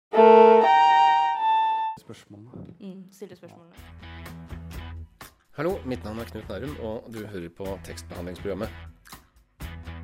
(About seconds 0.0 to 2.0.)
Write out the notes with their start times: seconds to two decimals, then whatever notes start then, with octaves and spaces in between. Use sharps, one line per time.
0.13 A3 A#4
0.64 G5 A#5
1.37 A5